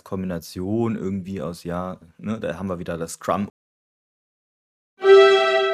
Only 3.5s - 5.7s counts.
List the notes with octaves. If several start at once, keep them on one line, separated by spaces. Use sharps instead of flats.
G4 E5